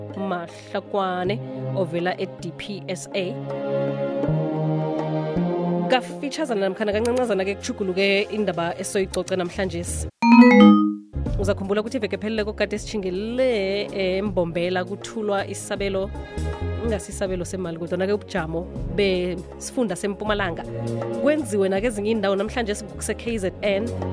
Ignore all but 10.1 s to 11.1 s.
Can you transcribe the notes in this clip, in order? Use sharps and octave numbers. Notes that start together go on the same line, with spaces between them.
A#3
B3
B4
G#3
D#4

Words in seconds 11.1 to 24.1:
Uzakhumbula ukuthi iveke pheleleko kade sitshingele embombela kuthulwa isabelo ingasisabelo semali kodwa-ke ubujamo besifunda sempumalanga. Kwenziwe nakezinye indawo namhlanje kuse-kzn